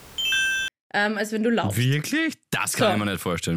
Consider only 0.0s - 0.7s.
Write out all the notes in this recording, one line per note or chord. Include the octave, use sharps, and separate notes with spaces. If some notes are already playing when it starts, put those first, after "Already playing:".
G7
E7
G6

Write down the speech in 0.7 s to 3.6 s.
ähm, als wenn du laufst. Wirklich? Das kann So. ich mir nicht vorstellen.